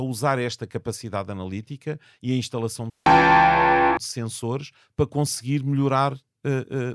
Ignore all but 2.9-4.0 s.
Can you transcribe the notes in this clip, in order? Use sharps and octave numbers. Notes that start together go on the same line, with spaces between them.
C#2 E3 G5 A5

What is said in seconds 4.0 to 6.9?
de sensores para conseguir melhorar uh,